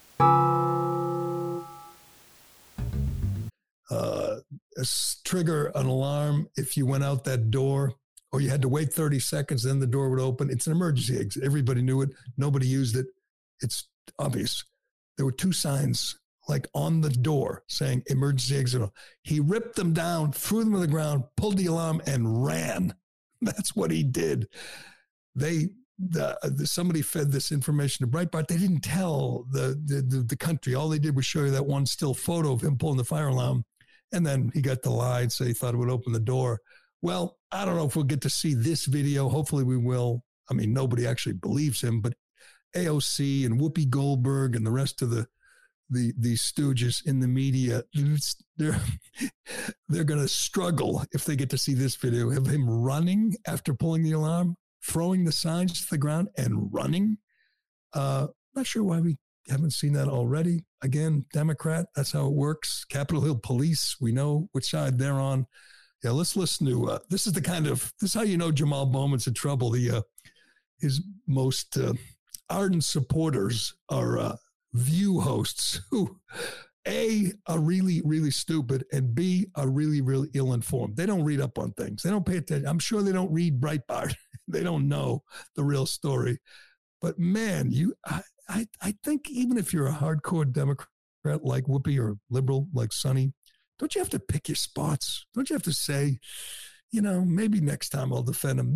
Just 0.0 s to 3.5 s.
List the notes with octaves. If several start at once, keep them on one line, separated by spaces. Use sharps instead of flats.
C#3 F3 B4 G#5 D6 E6
A#1
C#2
F1
G2
A1